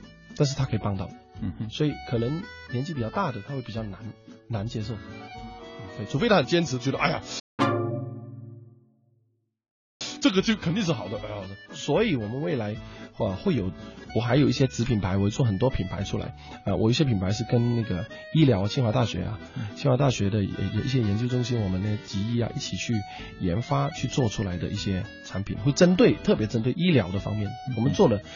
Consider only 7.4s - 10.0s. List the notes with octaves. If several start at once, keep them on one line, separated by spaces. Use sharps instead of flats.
A2 C3 C#4 F4 D5 D6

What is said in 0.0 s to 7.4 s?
但是它可以帮到你，嗯哼，所以可能年纪比较大的他会比较难难接受。对，除非他很坚持，觉得哎呀，